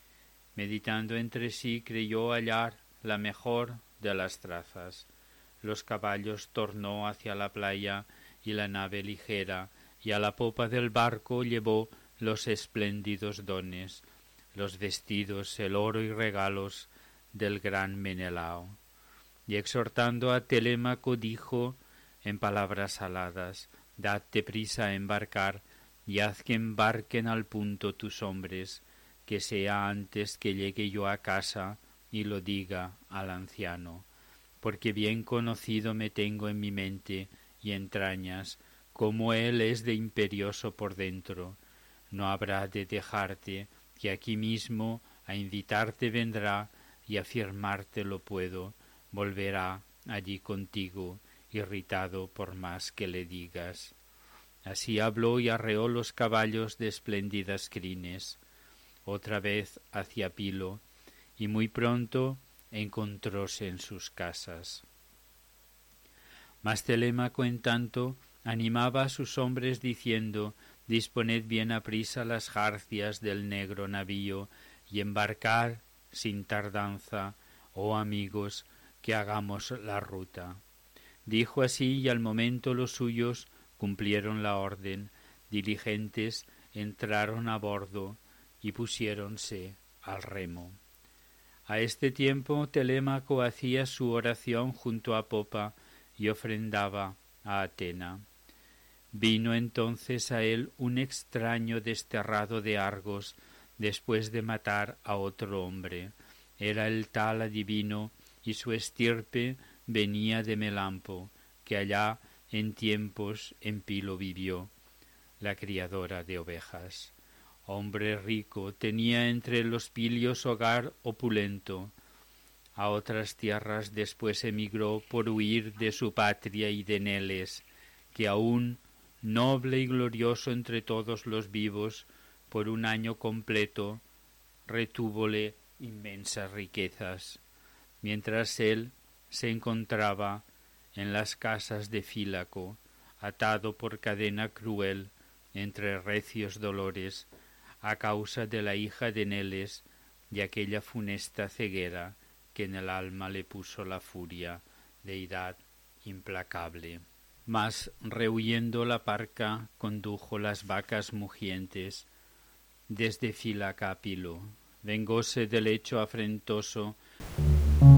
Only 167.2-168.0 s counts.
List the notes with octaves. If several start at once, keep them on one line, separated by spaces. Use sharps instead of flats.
D2
C#3